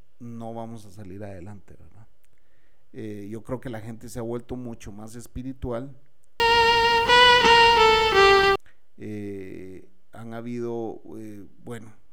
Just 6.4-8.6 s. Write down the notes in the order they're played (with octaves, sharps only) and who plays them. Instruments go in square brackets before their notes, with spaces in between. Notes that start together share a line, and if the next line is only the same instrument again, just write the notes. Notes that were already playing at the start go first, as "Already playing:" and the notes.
Already playing: [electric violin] A#4
B4
A#4
A4
G4